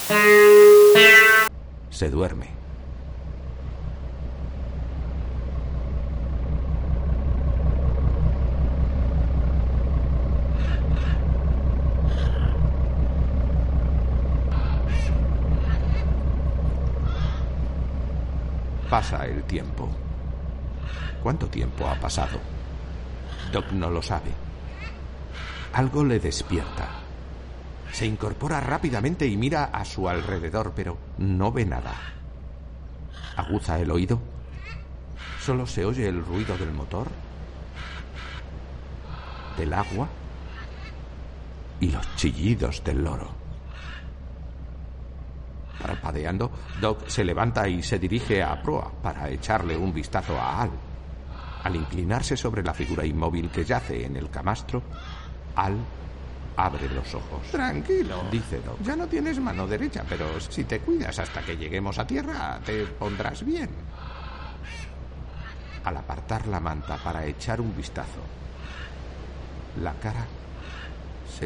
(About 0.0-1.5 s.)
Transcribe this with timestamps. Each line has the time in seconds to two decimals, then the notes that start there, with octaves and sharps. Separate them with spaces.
0.10 G#3
0.95 A3